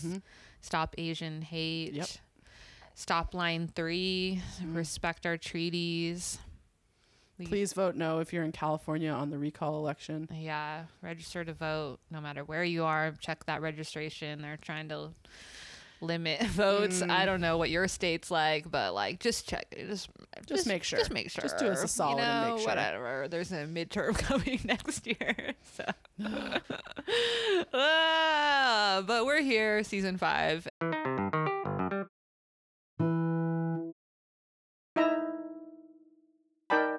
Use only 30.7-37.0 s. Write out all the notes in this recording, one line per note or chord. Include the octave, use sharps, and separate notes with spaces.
E3
D#4
C3
G2
D#3
G4
G1
F#2
G3
E3
D#4 E4 E5 A#5
D#4 A#4 D5 G5 A5 B5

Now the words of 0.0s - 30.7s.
Mhm. Stop Asian hate. Yep. Stop line 3 Respect our treaties. Please vote no if you're in California on the recall election. Yeah, register to vote no matter where you are. Check that registration. They're trying to limit votes. Mm. I don't know what your state's like, but like just check it. Just just, make sure. Just make sure. Just do us a solid you know, and make sure. Whatever. There's a midterm coming next year. So Ah, but we're here, season five.